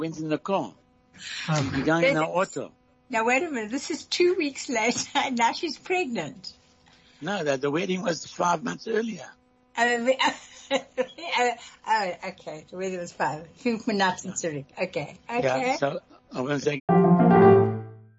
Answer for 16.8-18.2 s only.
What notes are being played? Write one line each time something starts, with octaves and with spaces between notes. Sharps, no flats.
F3 G4
F3
F3 A#3
G4
A2
G4
A2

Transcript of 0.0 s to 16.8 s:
went in the car. Um, sie gegangen in the auto. Now wait a minute. This is two weeks later, and now she's pregnant. No, the, the wedding was five months earlier. Uh, oh, okay. The wedding was five. Fünf Monate zurück. Okay. Okay. Ja, so, haben sie